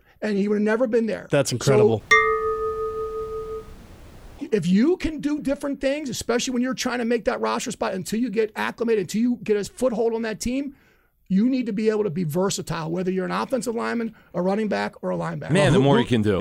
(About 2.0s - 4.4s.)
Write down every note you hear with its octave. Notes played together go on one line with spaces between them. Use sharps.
A4 D6 D#6 A#6 C7